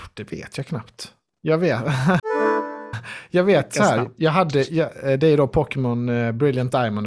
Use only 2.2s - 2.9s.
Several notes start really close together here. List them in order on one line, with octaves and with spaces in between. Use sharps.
A4 B4 D4 A3 E4